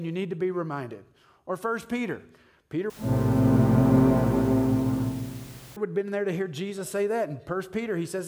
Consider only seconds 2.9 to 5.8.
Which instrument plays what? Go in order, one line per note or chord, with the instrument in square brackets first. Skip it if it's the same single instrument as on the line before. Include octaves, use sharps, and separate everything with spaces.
[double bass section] A#1 A2 C3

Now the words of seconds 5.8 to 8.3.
would have been there to hear Jesus say that. In First Peter, he says